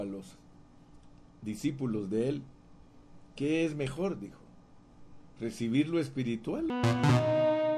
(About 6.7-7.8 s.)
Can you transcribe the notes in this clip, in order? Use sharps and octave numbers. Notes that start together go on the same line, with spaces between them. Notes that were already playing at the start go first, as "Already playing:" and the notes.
Already playing: B3
A#2
D3
B2 D#4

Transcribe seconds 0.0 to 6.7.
los discípulos de él, ¿qué es mejor? dijo, recibir lo espiritual